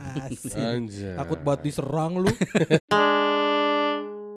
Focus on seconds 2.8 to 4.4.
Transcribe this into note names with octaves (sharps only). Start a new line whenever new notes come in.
G#3 D4